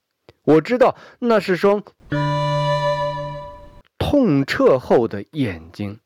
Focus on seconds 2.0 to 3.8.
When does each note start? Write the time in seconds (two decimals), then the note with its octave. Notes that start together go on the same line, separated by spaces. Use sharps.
2.12 D3 D5 B5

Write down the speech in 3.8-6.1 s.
痛彻后的眼睛，